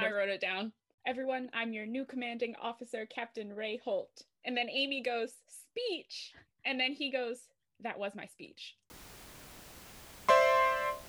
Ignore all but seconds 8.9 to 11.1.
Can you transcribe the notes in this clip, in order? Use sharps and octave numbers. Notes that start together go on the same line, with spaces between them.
C5 D5 E5 C6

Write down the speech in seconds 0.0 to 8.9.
I wrote it down. Everyone, I'm your new commanding officer, Captain Ray Holt. And then Amy goes, speech. And then he goes, that was my speech.